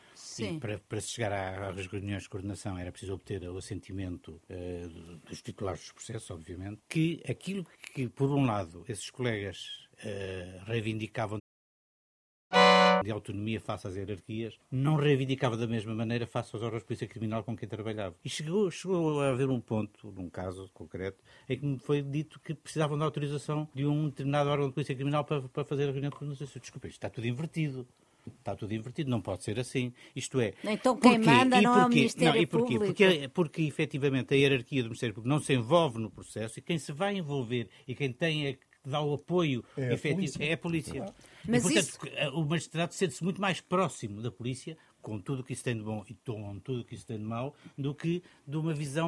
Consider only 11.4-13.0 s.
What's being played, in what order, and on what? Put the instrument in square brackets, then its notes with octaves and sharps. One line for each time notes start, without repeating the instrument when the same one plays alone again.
[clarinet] F#3 [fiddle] B4 C6 [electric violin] D5 F#5